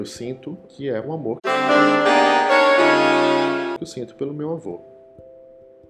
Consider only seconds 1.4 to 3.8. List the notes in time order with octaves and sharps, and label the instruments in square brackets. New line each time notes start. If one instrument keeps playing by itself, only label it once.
[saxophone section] D3 G3 A3 C4 G4
D#3 G#3 C4 D4
A#3 B3 D4 D#4 G4 G#4
D4 D#4 A#4 C#5
C#3 G3 A3 C#4 D#4 F4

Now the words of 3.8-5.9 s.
que eu sinto pelo meu avô.